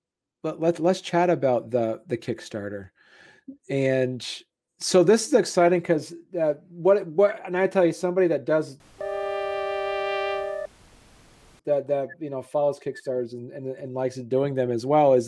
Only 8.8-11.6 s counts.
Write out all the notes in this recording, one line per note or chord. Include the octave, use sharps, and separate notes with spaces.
G4 D5 D#5